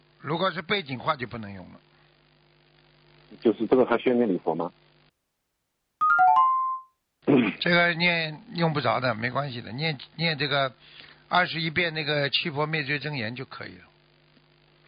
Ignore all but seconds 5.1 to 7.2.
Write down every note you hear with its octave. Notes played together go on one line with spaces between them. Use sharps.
D#6
F6
F#5
A5
C6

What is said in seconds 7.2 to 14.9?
这个念用不着的，没关系的，念念这个二十一遍那个七佛灭罪真言就可以了。